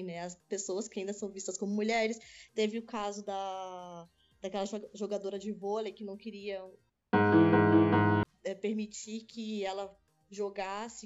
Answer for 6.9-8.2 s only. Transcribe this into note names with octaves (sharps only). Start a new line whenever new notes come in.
G#2
E3
G#2
E3
G#2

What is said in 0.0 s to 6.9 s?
né? As pessoas que ainda são vistas como mulheres. Teve o caso da daquela jogadora de vôlei que não queria